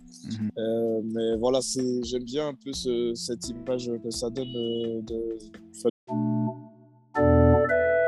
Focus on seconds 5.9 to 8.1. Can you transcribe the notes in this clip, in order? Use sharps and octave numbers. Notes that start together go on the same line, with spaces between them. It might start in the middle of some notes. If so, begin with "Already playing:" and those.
B2 A3 D4
E2 B2 B3 D4 A4 D5
B4 E5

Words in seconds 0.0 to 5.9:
Mhm. Euh, mais voilà, j'aime bien un peu ce, cette image que ça donne de,